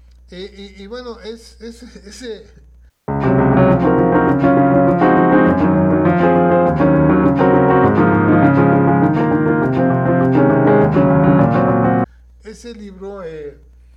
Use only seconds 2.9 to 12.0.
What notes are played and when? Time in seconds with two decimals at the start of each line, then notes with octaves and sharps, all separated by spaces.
3.08 C#2
3.23 C3 F#3
3.38 C#2
3.52 C3 F#3
3.69 F3
3.82 C4 D#4 F#4 A#4
3.98 F3
4.12 C4 D#4 F#4 A#4
4.27 C#3
4.42 F#3 C#4 F4
4.57 C#3
4.71 F#3 C#4 F4
4.87 F3
5.01 G#3 C4 D#4 F#4
5.17 F3
5.31 G#3 C4 D#4 F#4
5.46 F#2
5.60 D#3 F#3
5.75 F#2
5.90 D#3 F#3
6.05 F3
6.20 C4 F4 G#4 C5
6.35 F3
6.50 C4 F4 G#4 C5
6.65 D#2
6.80 D#3 F#3 C#4
6.94 D#2
7.09 D#3 F#3 C#4
7.24 C#3
7.39 F#3 C4 F#4 A#4
7.53 C#3
7.68 F#3 C4 F#4 A#4
7.83 G#2
7.97 F3 A#3 D#4
8.12 G#2
8.28 F3 A#3 D#4
8.42 C#3
8.57 F3 G#3
8.73 C#3
8.87 F3 G#3
9.02 D#3
9.16 A#3 F4 A#4
9.31 D#3
9.46 A#3 F4 A#4
9.62 C3
9.76 F3 C4
9.90 C3
10.05 F3 C4
10.21 C3
10.35 D#3 G#3 C#4
10.50 C3
10.65 D#3 G#3 C#4
10.80 D#2
10.94 C#3 F#3
11.10 D#2
11.24 C#3 F#3
11.39 A#2
11.54 F#3 C4 F#4
11.68 A#2
11.83 F#3 C4 F#4